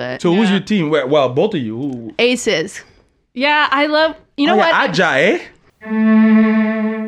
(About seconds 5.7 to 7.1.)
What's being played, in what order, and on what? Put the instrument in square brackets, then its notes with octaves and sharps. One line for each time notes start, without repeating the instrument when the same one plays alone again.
[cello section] A3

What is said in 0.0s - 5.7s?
it. So who's your team? Well, well, both of you. Aces. Yeah, I love. You know Oh, what? yeah, Aja, eh?